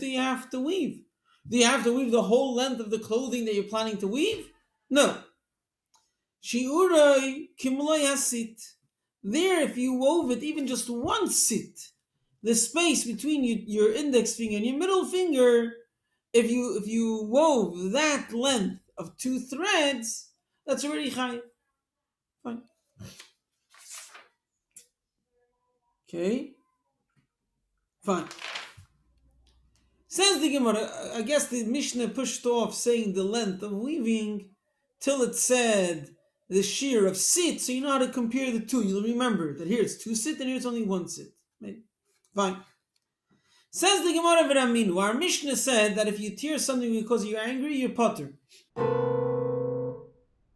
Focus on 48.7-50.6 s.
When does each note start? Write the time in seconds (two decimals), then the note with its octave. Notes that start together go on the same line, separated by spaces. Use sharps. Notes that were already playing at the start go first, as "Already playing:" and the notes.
48.76 D#2 C3 A3 B4